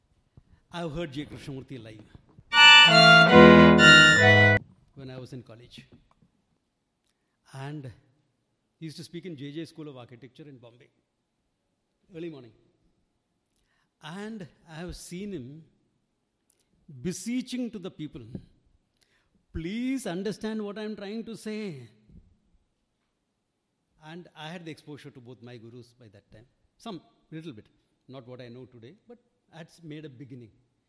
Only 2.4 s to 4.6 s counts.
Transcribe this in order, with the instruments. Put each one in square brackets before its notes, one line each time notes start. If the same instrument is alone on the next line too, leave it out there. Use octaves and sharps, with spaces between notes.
[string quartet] A5 A#5 D6 F#6
E3 A3 F5 F6
E2 G#3 B3 F4 B4 F#5
D#3 F6 F#6 A6 A#6
G#2 B4 E5 F#5